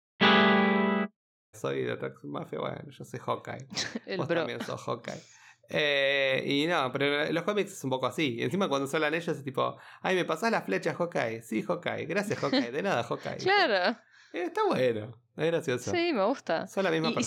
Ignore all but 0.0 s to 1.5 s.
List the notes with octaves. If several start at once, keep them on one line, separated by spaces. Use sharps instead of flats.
G3 A3 E4 G4 G#4 B4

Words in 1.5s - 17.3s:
soy de Tracksuit Mafia, bueno, yo soy Hawkeye. El Vos bro. también sos Hawkeye. Eh, y no, pero los cómics es un poco así. Encima cuando hablan ellos es tipo, ay, ¿me pasás la flecha, Hawkeye? Sí, Hawkeye. Gracias, Hawkeye. De nada, Hawkeye. Claro, Eh, está bueno. Es gracioso. sí, me gusta. Son la misma Y, y persona.